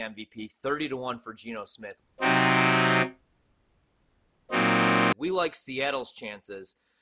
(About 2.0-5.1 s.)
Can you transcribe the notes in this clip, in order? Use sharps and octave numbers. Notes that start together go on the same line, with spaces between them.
C3 F#3 C4 D#4
A#2 F#3 C4 D#4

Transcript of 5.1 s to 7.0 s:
We like Seattle's chances,